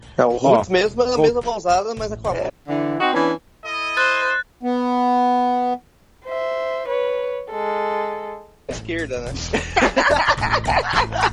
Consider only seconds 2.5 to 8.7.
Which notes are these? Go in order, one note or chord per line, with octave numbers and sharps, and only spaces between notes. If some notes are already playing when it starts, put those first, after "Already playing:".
D3 E3
C4 D#4 F#4
E3 B3 C#4 D4
E4 A4 D#5
C5 F#6 A6
B3
C5 E5
B4 C#5
G#3 A4